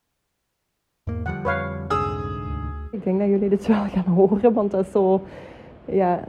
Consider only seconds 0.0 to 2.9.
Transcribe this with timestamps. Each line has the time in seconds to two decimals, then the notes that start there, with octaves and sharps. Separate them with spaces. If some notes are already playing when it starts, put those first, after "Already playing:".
1.07 E2 G#2 A#3
1.26 D3 F3 G3 F#5
1.45 F2 B4 C#5 F5
1.90 C2 G#2 D3 G#4 D#6 E6
2.46 D2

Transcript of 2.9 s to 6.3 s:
Ik denk dat jullie dit wel gaan horen, want dat is zo ja,